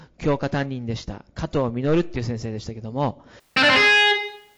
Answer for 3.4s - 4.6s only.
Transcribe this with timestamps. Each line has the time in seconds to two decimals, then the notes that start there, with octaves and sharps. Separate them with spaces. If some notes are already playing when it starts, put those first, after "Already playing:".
3.57 C4
3.63 D4
3.70 C4
3.76 G#4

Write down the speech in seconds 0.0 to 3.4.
教科担任でした。加藤実っていう先生でしたけども、